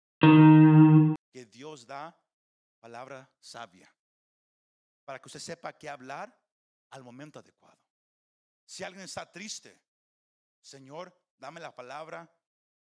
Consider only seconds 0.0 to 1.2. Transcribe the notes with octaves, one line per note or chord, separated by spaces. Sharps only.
D#3